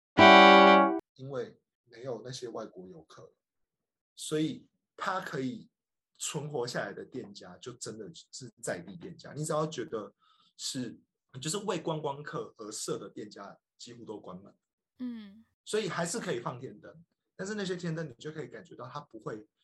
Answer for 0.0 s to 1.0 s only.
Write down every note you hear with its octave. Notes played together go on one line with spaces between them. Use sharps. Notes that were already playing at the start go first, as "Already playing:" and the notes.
G3 C#4 E4 G4 F#5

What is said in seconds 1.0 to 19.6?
因为没有那些外国游客，所以他可以存活下来的店家就真的是在地店家。你只要觉得是就是为观光客而设的店家，几乎都关门。嗯，所以还是可以放天灯，但是那些天灯你就可以感觉到它不会